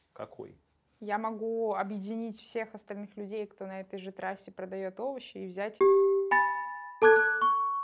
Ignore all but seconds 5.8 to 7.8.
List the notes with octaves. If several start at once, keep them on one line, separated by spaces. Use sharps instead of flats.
G4
G#5 B5 A6 A#6
A4 A5 D6 F#6 G#6
F#6
C#6